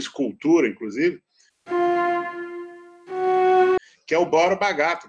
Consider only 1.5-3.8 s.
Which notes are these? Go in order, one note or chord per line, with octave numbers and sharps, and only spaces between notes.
F4
F#4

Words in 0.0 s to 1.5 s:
escultura, inclusive,